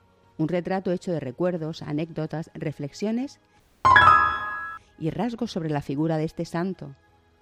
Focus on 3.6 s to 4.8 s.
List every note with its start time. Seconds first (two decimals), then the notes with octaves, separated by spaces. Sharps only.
3.85 C6
3.90 B5
3.96 G#6
4.01 E6
4.07 D#6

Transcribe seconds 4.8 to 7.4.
y rasgos sobre la figura de este santo,